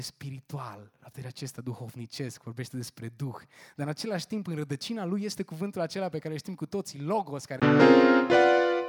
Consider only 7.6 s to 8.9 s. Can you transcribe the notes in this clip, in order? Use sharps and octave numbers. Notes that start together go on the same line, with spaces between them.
B2 D3 D4
C4 C#4 F4 G#4 A#4 C5
F4 B4 D5 F#5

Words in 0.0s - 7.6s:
spiritual, laptele acesta duhovnicesc, vorbește despre Duh, dar în același timp, în rădăcina lui este cuvântul acela pe care îl știm cu toții, Logos, care